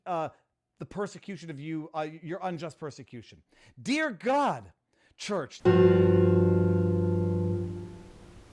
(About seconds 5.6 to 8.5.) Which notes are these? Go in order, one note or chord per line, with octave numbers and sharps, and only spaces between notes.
G2 F3 F#4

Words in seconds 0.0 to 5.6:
uh, the persecution of you, uh, your unjust persecution. Dear God, church,